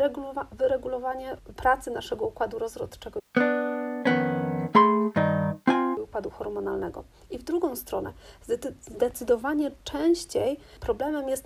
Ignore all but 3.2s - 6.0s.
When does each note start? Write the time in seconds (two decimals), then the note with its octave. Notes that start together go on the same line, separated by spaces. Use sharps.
3.37 B3 D4
4.05 F2 D#3 B3 C#4
4.75 A3 G#4 B5 C6
5.16 G2 D#3 D#4
5.67 C4 F4 G#5